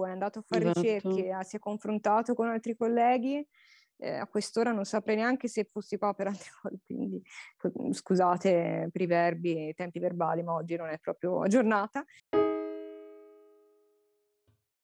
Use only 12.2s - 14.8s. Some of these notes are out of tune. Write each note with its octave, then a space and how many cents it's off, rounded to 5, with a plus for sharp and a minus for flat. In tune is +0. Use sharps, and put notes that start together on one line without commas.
D#4 +40 G#4 +0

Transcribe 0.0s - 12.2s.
è andato a fare esatto. ricerche, si è confrontato con altri colleghi, eh, a quest'ora non saprei neanche se fossi qua per altre cose, quindi scusate per i verbi e i tempi verbali, ma oggi non è proprio giornata.